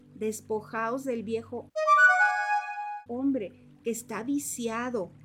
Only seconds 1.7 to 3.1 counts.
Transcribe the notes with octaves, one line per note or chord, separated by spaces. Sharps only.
D#5
D6
F#6
F#5
G#5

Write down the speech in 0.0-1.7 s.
despojaos del viejo